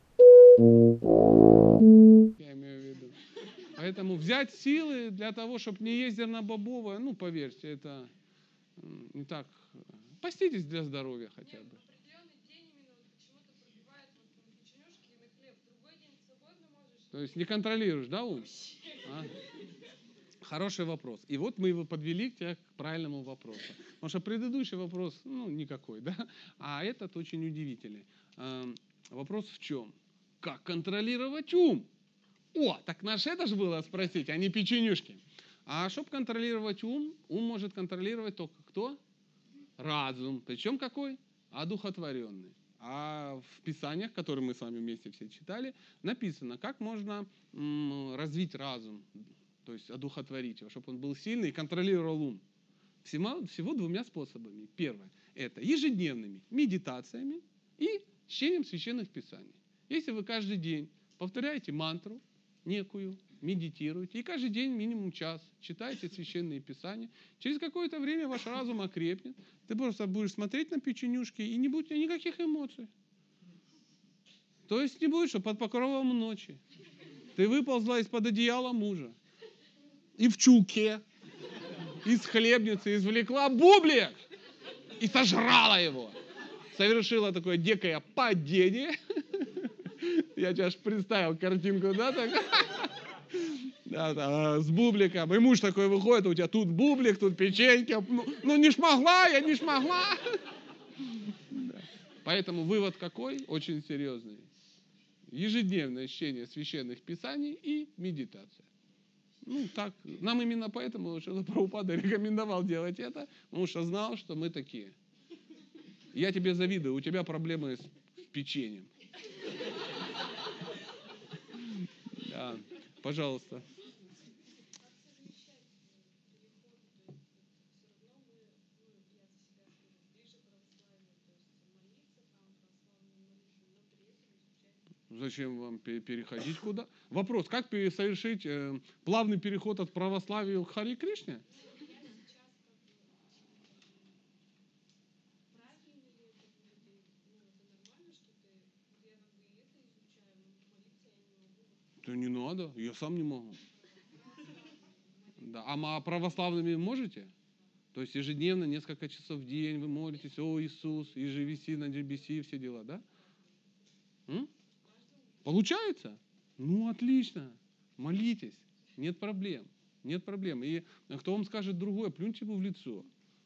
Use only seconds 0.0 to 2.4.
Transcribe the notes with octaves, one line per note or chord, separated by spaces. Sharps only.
B4
A#2
A1
A3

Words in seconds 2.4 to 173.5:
я имею в виду. Поэтому взять силы для того, чтобы не есть зернобобовое, ну, поверьте, это не так. Поститесь для здоровья хотя бы. на на. То есть не контролируешь, да, ум? А? Хороший вопрос. И вот мы его подвели к тебе к правильному вопросу. Потому что предыдущий вопрос, ну, никакой, да? А этот очень удивительный. Вопрос в чем? Как контролировать ум? О, так наш это же было спросить, а не печенюшки. А чтобы контролировать ум, ум может контролировать только кто? Разум. Причем какой? Одухотворенный. А в Писаниях, которые мы с вами вместе все читали, написано, как можно развить разум, то есть одухотворить его, чтобы он был сильный и контролировал ум. Всего, всего двумя способами. Первое– это ежедневными медитациями и чтением священных писаний. Если вы каждый день повторяете мантру некую, медитируете, и каждый день минимум час читаете священные писания, через какое-то время ваш разум окрепнет, ты просто будешь смотреть на печенюшки, и не будет никаких эмоций. То есть не будет, что под покровом ночи ты выползла из-под одеяла мужа и в чулке из хлебницы извлекла бублик и сожрала его. Совершила такое дикое падение. Я тебе аж представил картинку, да, так? Да, да, с бубликом. И муж такой выходит, у тебя тут бублик, тут печеньки. Ну, ну не шмогла, я не шмогла. Да. Поэтому вывод какой? Очень серьезный. Ежедневное чтение священных писаний и медитация. Ну, так, нам именно поэтому Шила Прабхупада рекомендовал делать это, потому что знал, что мы такие. Я тебе завидую, у тебя проблемы с печеньем. Да, пожалуйста. Зачем вам пе- переходить куда? Вопрос, как совершить э, плавный переход от православия к Хари Кришне? Правильно ли это будет? И, Ну, это нормально, что ты, я как бы и это изучаю, но молиться я не могу. Да не надо, я сам не могу. Да, а православными можете? То есть ежедневно, несколько часов в день вы молитесь, о Иисус, ежевиси на небеси, все дела, да? М? Получается? Ну, отлично. Молитесь. Нет проблем. Нет проблем. И кто вам скажет другое, плюньте ему в лицо.